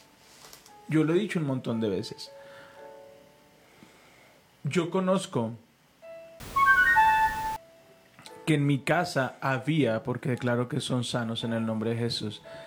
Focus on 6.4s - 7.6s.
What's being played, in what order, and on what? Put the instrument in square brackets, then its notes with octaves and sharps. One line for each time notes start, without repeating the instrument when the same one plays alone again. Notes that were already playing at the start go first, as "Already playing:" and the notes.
[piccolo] C#6
G6
F#6
A#6
A5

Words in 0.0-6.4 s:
Yo lo he dicho un montón de veces. Yo conozco